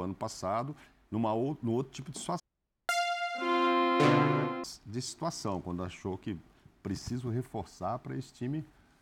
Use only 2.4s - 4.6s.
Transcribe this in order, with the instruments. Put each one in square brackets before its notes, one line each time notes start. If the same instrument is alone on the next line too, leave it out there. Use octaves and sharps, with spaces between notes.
[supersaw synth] F5
[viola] C4 F4
[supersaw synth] B2 D3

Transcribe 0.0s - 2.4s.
ano passado numa outro, no outro tipo de,